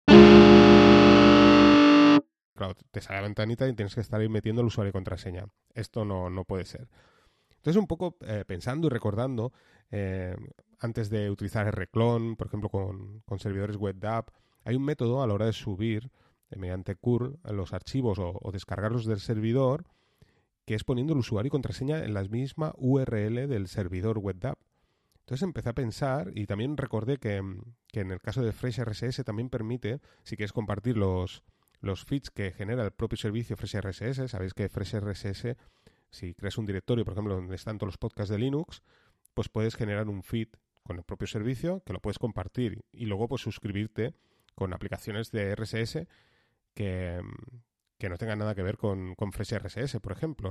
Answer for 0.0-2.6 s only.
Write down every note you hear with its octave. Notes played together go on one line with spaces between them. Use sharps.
D2 G#3 D4 F4 G#4